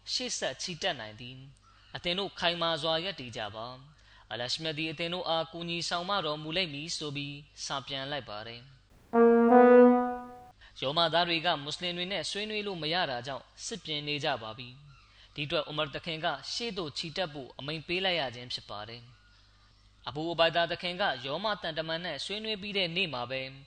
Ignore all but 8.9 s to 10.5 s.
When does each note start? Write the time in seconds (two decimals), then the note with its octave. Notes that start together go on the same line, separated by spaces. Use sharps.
9.14 A#3
9.51 B3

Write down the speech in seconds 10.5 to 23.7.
ယောမသားတွေကမွတ်စလင်တွေနဲ့ဆွေးနွေးလို့မရတာကြောင့်စစ်ပြင်နေကြပါပြီဒီအတွက်ဥမာတခင်ကရှေ့သို့ချီတက်ဖို့အမိန်ပေးလိုက်ရခြင်းဖြစ်ပါတယ်အဘူအဘိုင်ဒါတခင်ကယောမတန်တမန်နဲ့ဆွေးနွေးပြီးတဲ့နေ့မှာပဲ